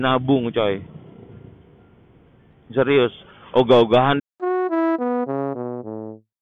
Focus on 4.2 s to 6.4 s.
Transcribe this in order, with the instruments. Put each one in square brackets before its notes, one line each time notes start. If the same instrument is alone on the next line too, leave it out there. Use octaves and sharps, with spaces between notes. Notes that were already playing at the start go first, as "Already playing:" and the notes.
[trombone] F#4
E4
B3
C#3
B2
A2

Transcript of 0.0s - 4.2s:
nabung coy. Serius. Ogah-ogahan